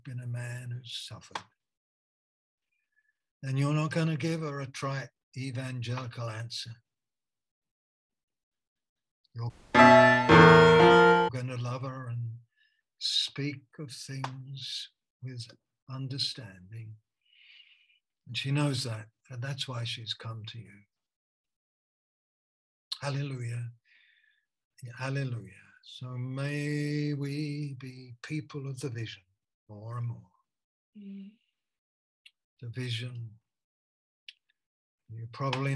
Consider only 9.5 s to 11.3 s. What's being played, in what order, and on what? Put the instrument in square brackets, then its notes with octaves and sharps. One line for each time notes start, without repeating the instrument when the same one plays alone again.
[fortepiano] B2 E5 [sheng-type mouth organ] A5
[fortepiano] E2 A2 [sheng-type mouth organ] A#4
[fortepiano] F3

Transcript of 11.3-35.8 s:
going to love her and speak of things with understanding. And she knows that, and that's why she's come to you. Hallelujah. Hallelujah. So may we be people of the vision more and more. Mm. The vision You probably